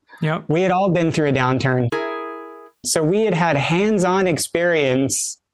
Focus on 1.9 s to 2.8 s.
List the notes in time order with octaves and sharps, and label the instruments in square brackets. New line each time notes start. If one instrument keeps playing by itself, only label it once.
[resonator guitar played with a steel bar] E4 G#4 A#4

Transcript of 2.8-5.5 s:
So we had had hands-on experience